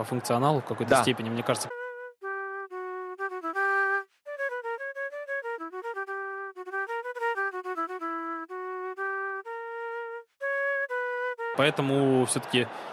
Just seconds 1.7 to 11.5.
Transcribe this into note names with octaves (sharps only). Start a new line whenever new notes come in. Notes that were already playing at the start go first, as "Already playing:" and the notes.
Already playing: B4
G4
F#4
G4
F#4
E4
G4
D5
C#5
B4
A#4
C#5
C#5
D5
C#5
A#4
E4
F#4
A#4
G4
G4
F#4
F#4
G4
A#4
B4
B4
A#4
G4
F#4
F#4
E4
F#4
E4
F#4
G4
A#4
C#5
B4
A#4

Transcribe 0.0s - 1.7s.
функционалу в какой-то Да. степени, мне кажется.